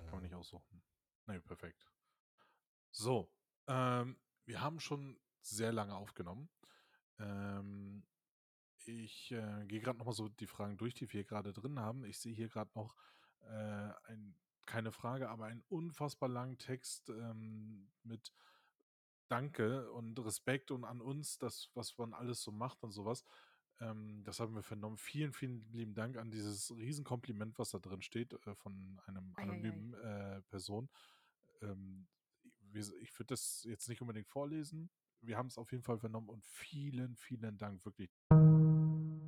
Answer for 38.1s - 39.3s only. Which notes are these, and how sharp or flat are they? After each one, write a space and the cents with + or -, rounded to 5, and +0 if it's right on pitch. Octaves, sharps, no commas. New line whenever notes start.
D#3 +15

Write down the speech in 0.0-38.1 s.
Kann man nicht aussuchen. Nee, perfekt. So, ähm, wir haben schon sehr lange aufgenommen. Ähm, ich äh, gehe gerade nochmal so die Fragen durch, die wir gerade drin haben. Ich sehe hier gerade noch äh, ein, keine Frage, aber einen unfassbar langen Text ähm, mit Danke und Respekt und an uns, das, was man alles so macht und sowas. Ähm, das haben wir vernommen. Vielen, vielen lieben Dank an dieses Riesenkompliment, was da drin steht, äh, von einem Ei, ei, ei. anonymen äh, Person. Ähm, ich würde das jetzt nicht unbedingt vorlesen. Wir haben es auf jeden Fall vernommen und vielen, vielen Dank, wirklich.